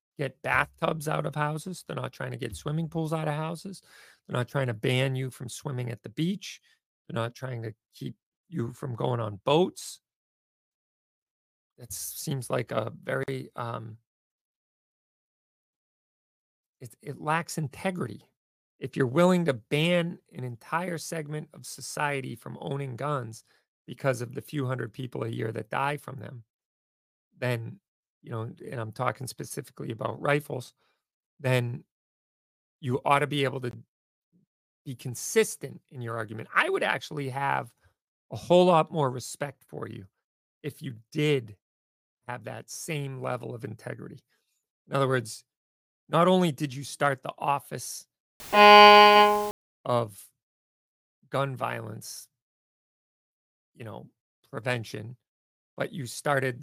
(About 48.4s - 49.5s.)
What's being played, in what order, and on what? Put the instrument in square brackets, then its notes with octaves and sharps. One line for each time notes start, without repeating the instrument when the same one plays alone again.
[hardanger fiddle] G#3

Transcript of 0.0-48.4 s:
get bathtubs out of houses. They're not trying to get swimming pools out of houses. They're not trying to ban you from swimming at the beach. They're not trying to keep you from going on boats. It seems like a very um, it, it lacks integrity. If you're willing to ban an entire segment of society from owning guns, because of the few hundred people a year that die from them, then, you know, and I'm talking specifically about rifles, then you ought to be able to be consistent in your argument. I would actually have a whole lot more respect for you if you did have that same level of integrity. In other words, not only did you start the office